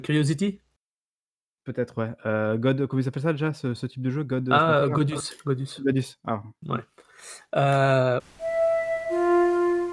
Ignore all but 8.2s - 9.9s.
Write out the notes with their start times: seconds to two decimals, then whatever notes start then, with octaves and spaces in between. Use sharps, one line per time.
8.40 E5
9.10 F4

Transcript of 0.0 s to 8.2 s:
Curiosity? Peut-être, ouais, God comment il s'appelle ça déjà ce ce type de jeu? God, Ah? Godus, Godus. Godus, ah. Ouais.